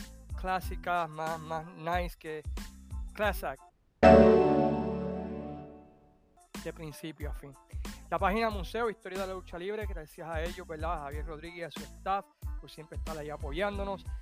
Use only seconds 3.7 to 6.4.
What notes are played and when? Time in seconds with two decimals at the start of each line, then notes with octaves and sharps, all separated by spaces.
4.03 D#2 D3 F#3 A3 E7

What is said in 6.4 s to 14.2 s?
de principio a fin. La página Museo Historia de la Lucha Libre, gracias a ellos, ¿verdad? Javier Rodríguez y a su staff, por siempre estar ahí apoyándonos.